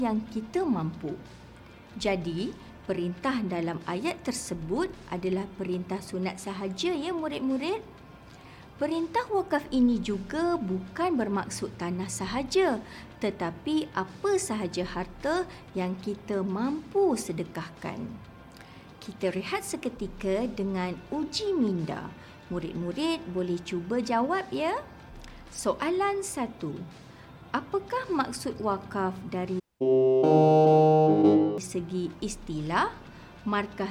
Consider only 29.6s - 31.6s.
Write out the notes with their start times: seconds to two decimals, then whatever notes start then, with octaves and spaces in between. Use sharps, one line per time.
29.80 C3
30.23 D#3
30.66 D#3
31.08 G#2
31.23 G#2